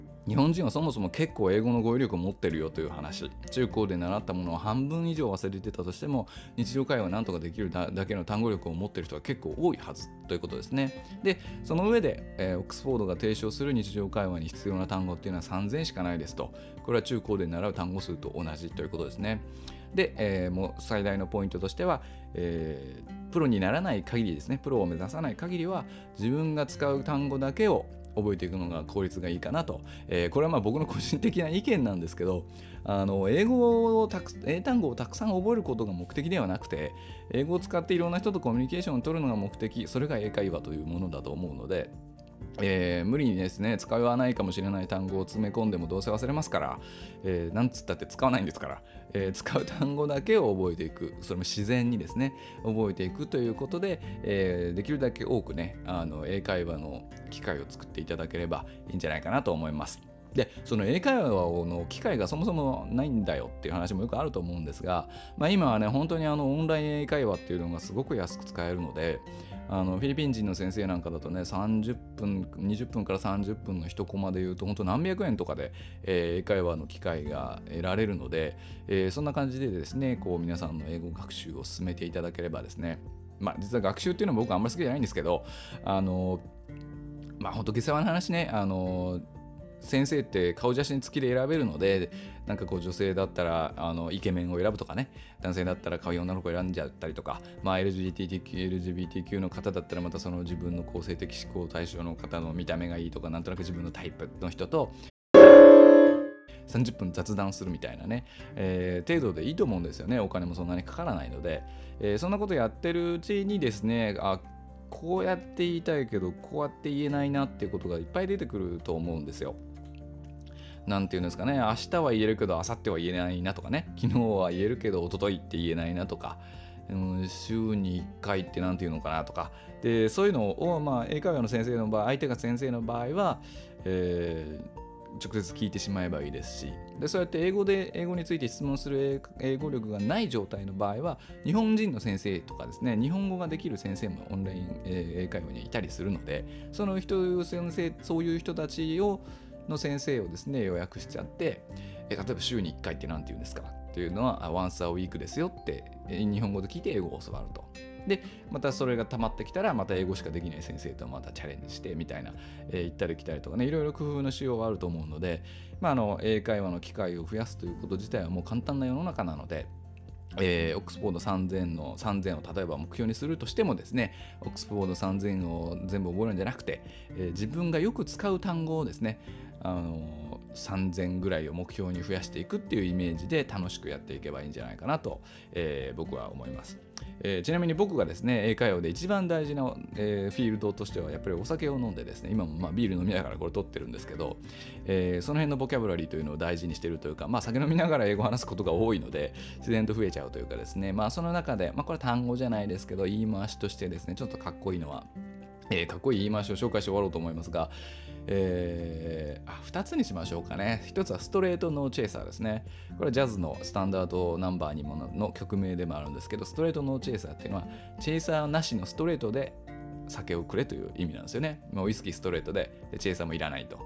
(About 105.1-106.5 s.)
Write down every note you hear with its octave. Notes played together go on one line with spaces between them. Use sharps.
D4 E4 G#4 C5 C#5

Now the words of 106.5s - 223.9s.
30分雑談するみたいなね、えー、程度でいいと思うんですよねお金もそんなにかからないので、えー、そんなことやってるうちにですねあこうやって言いたいけどこうやって言えないなっていうことがいっぱい出てくると思うんですよ。なんていうんですかね、明日は言えるけど、明後日は言えないなとかね、昨日は言えるけど、一昨日って言えないなとか、うん、週に1回って何て言うのかなとか、で、そういうのを、まあ、英会話の先生の場合、相手が先生の場合は、えー直接聞いてしまえばいいですし。でそうやって英語で英語について質問する英語力がない状態の場合は日本人の先生とかですね日本語ができる先生もオンライン英会話にいたりするのでその人先生そういう人たちをの先生をですね予約しちゃって え例えば週に1回って何て言うんですか？っていうのは once a week ですよって日本語で聞いて英語を教わると。でまたそれが溜まってきたらまた英語しかできない先生とまたチャレンジしてみたいな、えー、行ったり来たりとかねいろいろ工夫のしようはあると思うので、まあ、あの英会話の機会を増やすということ自体はもう簡単な世の中なので えー、オックスフォード3000の3000を例えば目標にするとしてもですねオックスフォード3000を全部覚えるんじゃなくて、えー、自分がよく使う単語をですね あの3000ぐらいを目標に増やしていくっていうイメージで楽しくやっていけばいいんじゃないかなと、えー、僕は思います、えー、ちなみに僕がですね英会話で一番大事な、えー、フィールドとしてはやっぱりお酒を飲んでですね今もまあビール飲みながらこれ撮ってるんですけど、えその辺のボキャブラリーというのを大事にしてるというかまあ酒飲みながら英語を話すことが多いので自然と増えちゃうというかですねまあその中でまあこれ単語じゃないですけど言い回しとしてですねちょっとかっこいいのはえー、かっこいい言い回しを紹介して終わろうと思いますが、えー、あ2つにしましょうかね。1つはストレートノーチェイサーですね。これはジャズのスタンダードナンバーにもの曲名でもあるんですけど、ストレートノーチェイサーっていうのは、チェイサーなしのストレートで酒をくれという意味なんですよね。ウイスキーストレートででチェイサーもいらないと。